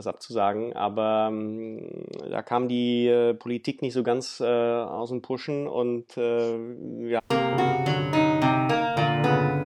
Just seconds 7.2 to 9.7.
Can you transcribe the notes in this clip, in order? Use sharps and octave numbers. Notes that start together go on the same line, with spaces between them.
C3 A#3
C#3
C3 F#4
D3 F#3
D#4
C3
A#3
A#2 D3
D3
C#3 B3